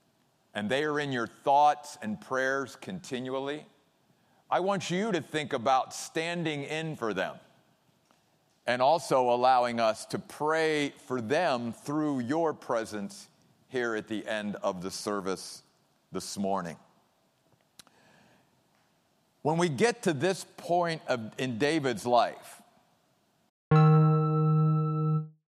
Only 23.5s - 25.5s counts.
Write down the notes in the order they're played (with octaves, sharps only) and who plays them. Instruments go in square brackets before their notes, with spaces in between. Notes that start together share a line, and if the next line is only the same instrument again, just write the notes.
[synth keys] D#3 E6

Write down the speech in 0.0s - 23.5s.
and they are in your thoughts and prayers continually. I want you to think about standing in for them and also allowing us to pray for them through your presence here at the end of the service this morning. When we get to this point of, in David's life,